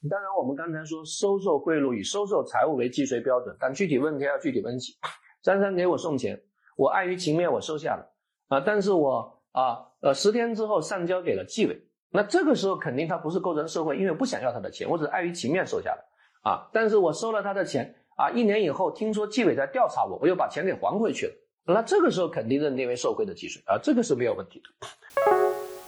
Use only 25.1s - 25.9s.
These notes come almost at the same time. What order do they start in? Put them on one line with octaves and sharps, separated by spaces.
C#5 E5 G#4 F#4